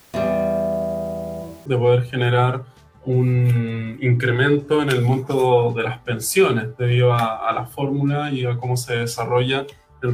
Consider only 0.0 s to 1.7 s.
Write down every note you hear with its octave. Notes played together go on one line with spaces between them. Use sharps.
E2 G3